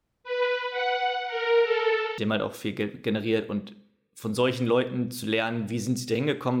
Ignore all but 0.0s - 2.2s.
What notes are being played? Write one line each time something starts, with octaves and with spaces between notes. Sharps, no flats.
B4
F#5
A#4
A4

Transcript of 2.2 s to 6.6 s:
dem halt auch viel ge generiert und von solchen Leuten zu lernen, wie sind sie da hingekommen,